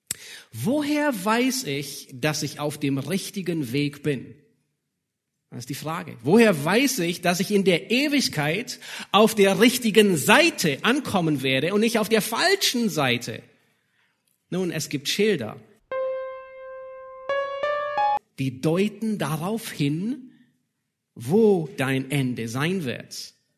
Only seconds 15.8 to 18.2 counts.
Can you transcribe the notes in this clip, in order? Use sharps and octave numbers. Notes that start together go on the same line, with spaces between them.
C5
C#5
D5
G#5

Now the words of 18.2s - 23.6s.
die deuten darauf hin, wo dein Ende sein wird.